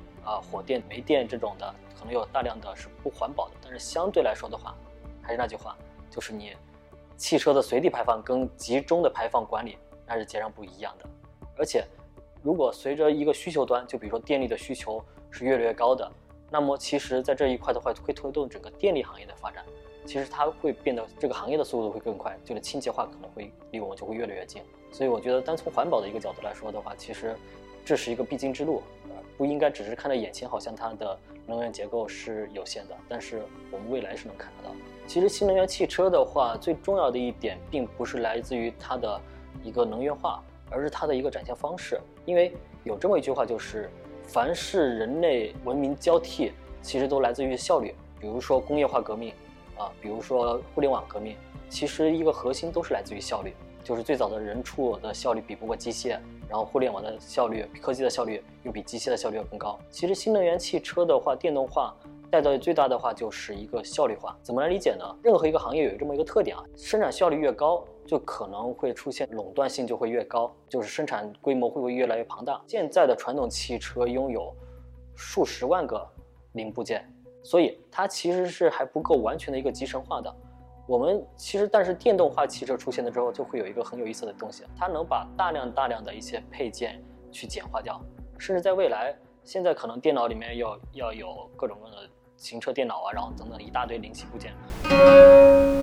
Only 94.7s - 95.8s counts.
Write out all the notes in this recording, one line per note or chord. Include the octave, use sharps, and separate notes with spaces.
D#4
F#3 C#4
F#3 D#4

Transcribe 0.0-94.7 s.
啊火电、煤电这种的，可能有大量的是不环保的。但是相对来说的话，还是那句话，就是你汽车的随地排放跟集中的排放管理那是截然不一样的。而且，如果随着一个需求端，就比如说电力的需求是越来越高的，那么其实在这一块的话，会推动整个电力行业的发展。其实它会变得这个行业的速度会更快，就是清洁化可能会离我们就会越来越近。所以我觉得，单从环保的一个角度来说的话，其实这是一个必经之路，不应该只是看到眼前，好像它的能源结构是有限的，但是我们未来是能看得到。其实新能源汽车的话，最重要的一点，并不是来自于它的一个能源化，而是它的一个展现方式。因为有这么一句话，就是凡是人类文明交替，其实都来自于效率。比如说工业化革命。啊，比如说互联网革命，其实一个核心都是来自于效率，就是最早的人畜的效率比不过机械，然后互联网的效率、科技的效率又比机械的效率要更高。其实新能源汽车的话，电动化带到最大的话就是一个效率化。怎么来理解呢？任何一个行业有这么一个特点啊，生产效率越高，就可能会出现垄断性就会越高，就是生产规模会不会越来越庞大。现在的传统汽车拥有数十万个零部件。所以它其实是还不够完全的一个集成化的。我们其实，但是电动化汽车出现了之后，就会有一个很有意思的东西，它能把大量大量的一些配件去简化掉，甚至在未来，现在可能电脑里面要要有各种各样的行车电脑啊，然后等等一大堆零器部件，